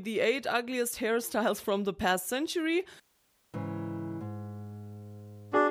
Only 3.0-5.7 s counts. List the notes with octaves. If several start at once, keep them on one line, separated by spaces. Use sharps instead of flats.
G#2 C#3 E3
G#2
D4 F#4 G#4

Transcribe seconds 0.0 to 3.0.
The eight ugliest hairstyles from the past century.